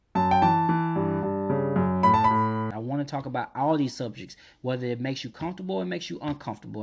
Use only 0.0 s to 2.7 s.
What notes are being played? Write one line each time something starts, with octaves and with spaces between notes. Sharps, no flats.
F#2 A5
G5
E3 A5
E3
G2
G2
C#3
F#2
A2 B5
A5
B5
A2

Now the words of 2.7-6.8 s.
I want to talk about all these subjects, whether it makes you comfortable or it makes you uncomfortable.